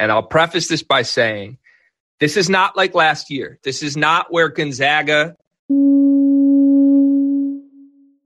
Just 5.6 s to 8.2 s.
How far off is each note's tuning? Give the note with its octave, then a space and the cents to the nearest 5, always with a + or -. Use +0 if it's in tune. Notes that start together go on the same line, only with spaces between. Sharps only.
C#4 +5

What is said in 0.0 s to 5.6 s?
And I'll preface this by saying this is not like last year. This is not where Gonzaga